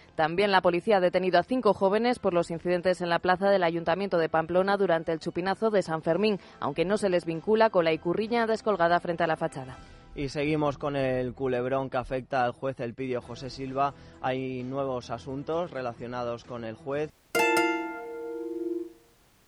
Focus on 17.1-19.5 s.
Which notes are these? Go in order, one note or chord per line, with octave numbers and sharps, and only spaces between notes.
E4 F4 A#4 F5 A5
F5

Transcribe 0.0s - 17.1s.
También la policía ha detenido a cinco jóvenes por los incidentes en la plaza del Ayuntamiento de Pamplona durante el chupinazo de San Fermín, aunque no se les vincula con la icurriña descolgada frente a la fachada. Y seguimos con el culebrón que afecta al juez Elpidio José Silva. Hay nuevos asuntos relacionados con el juez.